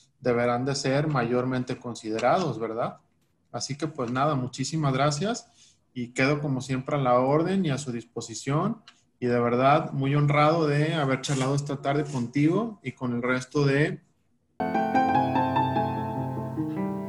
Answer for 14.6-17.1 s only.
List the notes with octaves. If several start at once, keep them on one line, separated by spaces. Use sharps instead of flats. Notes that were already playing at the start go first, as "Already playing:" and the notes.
Already playing: F3 A3 C4 F#5
A3 G5
C4 G5
G5
C3 G#5
C4 A5
C3 A5
A3 G#5
A3
C3
A3
D#3
G3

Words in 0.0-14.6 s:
deberán de ser mayormente considerados, ¿verdad? Así que pues nada, muchísimas gracias y quedo como siempre a la orden y a su disposición y de verdad muy honrado de haber charlado esta tarde contigo y con el resto de